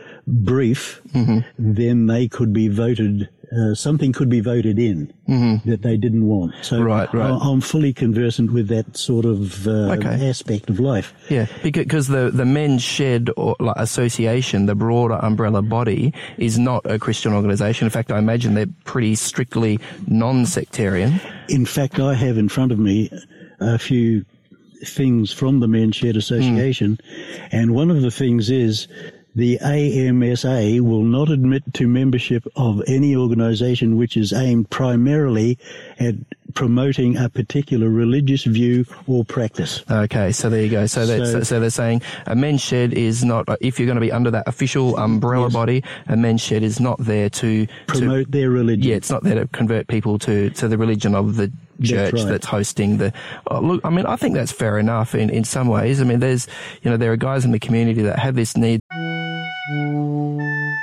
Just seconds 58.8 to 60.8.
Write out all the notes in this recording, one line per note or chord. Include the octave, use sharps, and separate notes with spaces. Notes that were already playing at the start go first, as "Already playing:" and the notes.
E3 F#5
D3
A5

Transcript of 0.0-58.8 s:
brief, mm-hmm. then they could be voted. Uh, something could be voted in that they didn't want. So Right, right. I- I'm fully conversant with that sort of uh, Okay. aspect of life. Yeah, because the the men's shed or like association, the broader umbrella body, is not a Christian organisation. In fact, I imagine they're pretty strictly non-sectarian. In fact, I have in front of me a few things from the Men's Shed Association, and one of the things is the AMSA will not admit to membership of any organisation which is aimed primarily at promoting a particular religious view or practice. Okay, so there you go. So, that's, so, So- they're saying a men's shed is not if you're going to be under that official umbrella body, a men's shed is not there to to Promote their religion. yeah, it's not there to convert people to, to the religion of the church right. that's hosting the. Oh, look, I mean, I think that's fair enough in, in some ways. I mean, there's, you know, there are guys in the community that have this need.